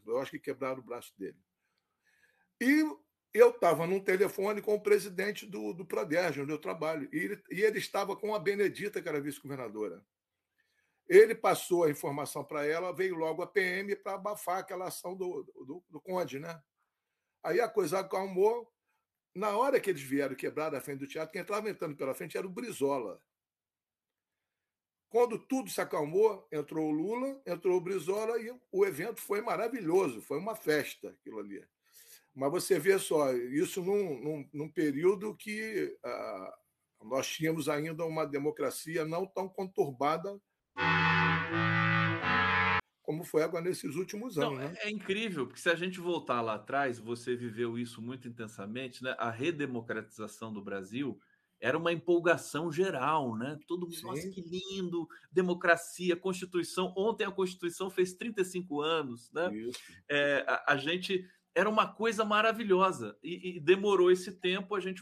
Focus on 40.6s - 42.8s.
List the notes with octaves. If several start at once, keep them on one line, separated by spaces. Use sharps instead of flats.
F#2 E3 D4 F#4
A2 E3
F#2 D3 F#3 B3